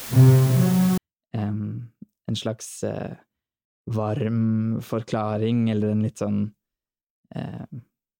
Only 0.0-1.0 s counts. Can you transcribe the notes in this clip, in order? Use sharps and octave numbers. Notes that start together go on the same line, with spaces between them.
C3
F#3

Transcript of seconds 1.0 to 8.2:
um, en slags uh, varm forklaring, eller en litt sånn uh,